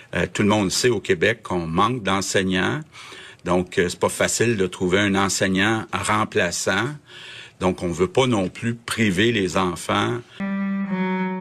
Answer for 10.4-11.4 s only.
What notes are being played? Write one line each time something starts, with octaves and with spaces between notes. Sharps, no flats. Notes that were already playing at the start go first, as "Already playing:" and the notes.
Already playing: G3
F#3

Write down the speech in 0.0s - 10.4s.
tout le monde sait au Québec qu'on manque d'enseignants. Donc, c'est pas facile de trouver un enseignant remplaçant. Donc, on veut pas non plus priver les enfants